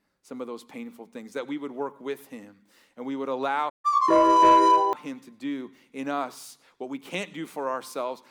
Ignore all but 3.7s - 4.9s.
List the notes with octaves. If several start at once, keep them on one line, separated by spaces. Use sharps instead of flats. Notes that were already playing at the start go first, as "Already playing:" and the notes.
D6
C#6
C6
E4 G4 B4 D#5 B5
E4 G4 B4 D#5
G5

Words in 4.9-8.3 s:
Him to do in us what we can't do for ourselves.